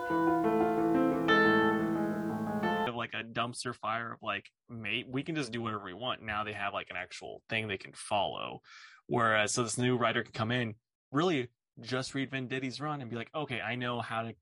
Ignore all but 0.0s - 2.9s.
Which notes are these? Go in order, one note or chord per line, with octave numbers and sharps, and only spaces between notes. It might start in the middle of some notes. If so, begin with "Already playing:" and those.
Already playing: F4 B4
E3
F4
A3
F4
E3
C4
E3
G#3 A4
A2
G#3
E3
G#3
E3
A2
G#3
F3 A4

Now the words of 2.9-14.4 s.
of like a dumpster fire of like, mate, we can just do whatever we want. Now they have like an actual thing they can follow. Whereas so this new writer can come in, really just read Venditti's run and be like, okay, I know how to,